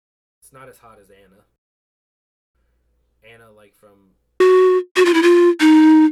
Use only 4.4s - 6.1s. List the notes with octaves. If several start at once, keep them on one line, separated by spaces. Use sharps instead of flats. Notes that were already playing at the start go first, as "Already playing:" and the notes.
Already playing: F#4
F#4
F4
E4
F4
D#4